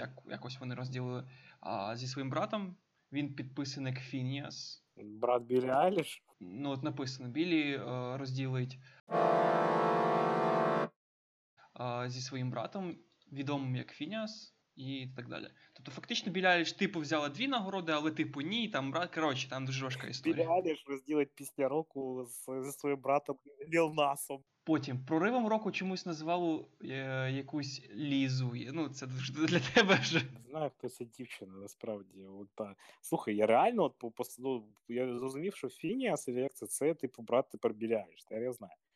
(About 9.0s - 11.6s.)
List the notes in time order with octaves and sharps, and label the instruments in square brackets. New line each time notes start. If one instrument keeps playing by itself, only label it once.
[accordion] D3 E3 F3 G3 A3 A#3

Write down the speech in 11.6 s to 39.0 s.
е, зі своїм братом, відомим як Фініас. І так далі. Тобто, фактично, Білі Айліш, типу, взяла дві нагороди, але типу ні, там брат. Коротше, там дуже важка історія. Білі Айліш розділить після року з, зі своїм братом Ліл Насом. Потім проривом року чомусь назвали е, якусь лізу. Ну, це дуже для тебе вже. Не знаю, хто ця дівчина, насправді. От, та. Слухай, я реально от, по, ну, я зрозумів, що Фініас як це, це типу брат тепер Айліш, та я знаю.